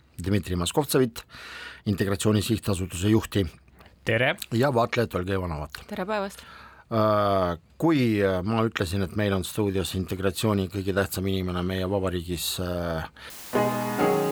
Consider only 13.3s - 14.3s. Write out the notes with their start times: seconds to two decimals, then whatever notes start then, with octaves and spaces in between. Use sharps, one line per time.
13.53 B2 G#3 D#4 G#4
13.98 D#3 F#3 C#4 G#4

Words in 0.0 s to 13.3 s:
Dmitri Moskovtsevit, Integratsiooni Sihtasutuse juhti. tere! ja vaatlejat Olga Ivanovat. tere päevast! Äh, kui ma ütlesin, et meil on stuudios integratsiooni kõige tähtsam inimene meie vabariigis, äh,